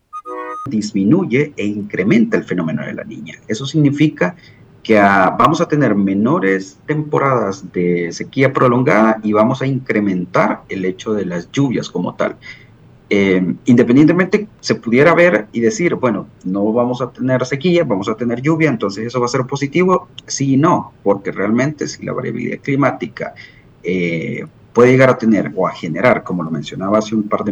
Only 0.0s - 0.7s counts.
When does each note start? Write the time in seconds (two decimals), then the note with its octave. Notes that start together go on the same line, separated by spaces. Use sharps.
0.13 D#6
0.24 D#4 F#4 B4 D#6
0.36 C#6
0.46 D#6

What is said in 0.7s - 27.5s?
disminuye e incrementa el fenómeno de la niña. Eso significa que a, vamos a tener menores temporadas de sequía prolongada y vamos a incrementar el hecho de las lluvias como tal eh, independientemente se pudiera ver y decir, bueno, no vamos a tener sequía, vamos a tener lluvia, entonces eso va a ser positivo, sí y no, porque realmente si la variabilidad climática eh, puede llegar a tener o a generar, como lo mencionaba hace un par de